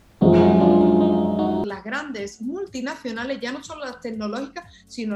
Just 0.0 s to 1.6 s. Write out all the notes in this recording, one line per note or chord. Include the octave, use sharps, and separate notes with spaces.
F#2 F3 G#3 D#4 F#4
D#4 F#4
D4 F4
D#4
D#4
D#4 F#4